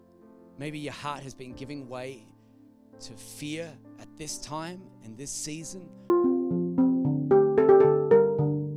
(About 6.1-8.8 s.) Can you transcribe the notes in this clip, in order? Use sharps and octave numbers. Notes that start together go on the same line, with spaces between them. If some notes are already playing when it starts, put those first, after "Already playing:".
Already playing: F4
C4
F3
C4
D3
A3 G4
C4 A4
G4
D3 A4
G3 A#4
D3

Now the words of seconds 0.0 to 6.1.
Maybe your heart has been giving way to fear at this time and this season.